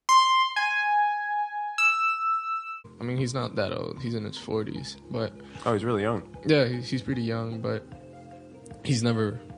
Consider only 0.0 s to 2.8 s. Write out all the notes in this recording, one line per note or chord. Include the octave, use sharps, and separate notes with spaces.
C6
G#5
E6